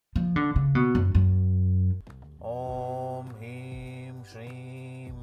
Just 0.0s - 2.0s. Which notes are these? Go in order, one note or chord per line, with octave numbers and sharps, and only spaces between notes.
F3
D3
C#3
B2
F#2
F#2